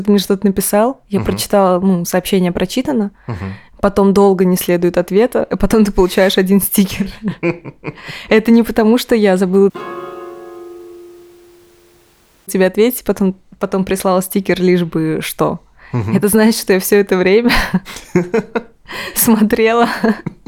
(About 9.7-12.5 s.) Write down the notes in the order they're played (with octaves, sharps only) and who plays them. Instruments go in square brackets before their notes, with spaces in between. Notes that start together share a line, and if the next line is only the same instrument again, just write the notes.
[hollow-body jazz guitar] F4 F#4 G#4 A4 C#5